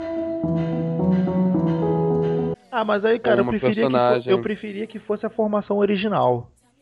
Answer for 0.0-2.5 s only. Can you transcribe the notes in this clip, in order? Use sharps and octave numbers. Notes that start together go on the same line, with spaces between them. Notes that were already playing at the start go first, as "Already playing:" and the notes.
Already playing: E4
E4
E3
B3
F#3
F#3
E3
G#4
B3
B3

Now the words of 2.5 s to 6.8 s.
Ah, mas aí, cara, eu preferia, que fo- personagem. eu preferia que fosse a formação original.